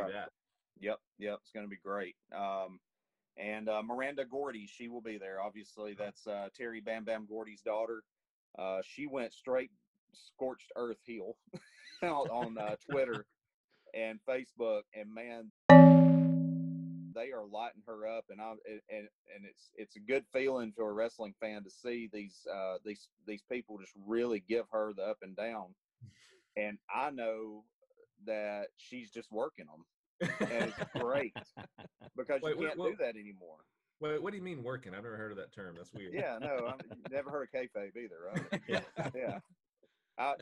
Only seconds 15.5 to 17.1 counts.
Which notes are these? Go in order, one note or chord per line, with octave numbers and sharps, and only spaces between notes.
E3 C4 D5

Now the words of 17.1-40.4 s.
they are lighting her up. And I and and it's it's a good feeling for a wrestling fan to see these uh, these these people just really give her the up and down. And I know that she's just working them, and it's great because Wait, you can't what- do that anymore. Wait, what do you mean working? I've never heard of that term. That's weird. Yeah, no, I've never heard of kayfabe either. Right? Yeah. yeah. I,